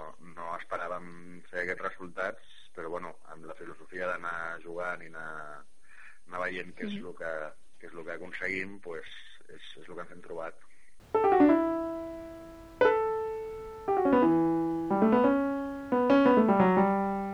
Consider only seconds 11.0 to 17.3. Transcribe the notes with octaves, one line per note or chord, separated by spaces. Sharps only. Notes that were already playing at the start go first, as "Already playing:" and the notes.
A4
G4
F#4
D4
E4
B4
A4
G4
F#4
C#4
B3
E3
G3
A3
B3
C#4
B3
C#4
B3
A3
G3
F#3
G3